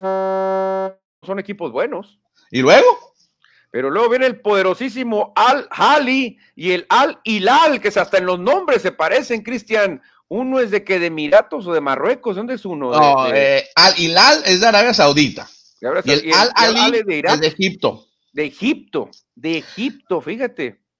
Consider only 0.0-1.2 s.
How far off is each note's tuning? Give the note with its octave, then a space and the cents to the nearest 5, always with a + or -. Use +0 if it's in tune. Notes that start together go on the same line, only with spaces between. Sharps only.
G3 -45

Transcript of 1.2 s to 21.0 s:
Son equipos buenos. ¿Y luego? Pero luego viene el poderosísimo Al Hali y el Al Hilal, que hasta en los nombres se parecen, Cristian. Uno es de que de Emiratos o de Marruecos, ¿dónde es uno? No, eh, Al Hilal es de Arabia Saudita. y el, Al Ali de es de Egipto. De Egipto, de Egipto, fíjate.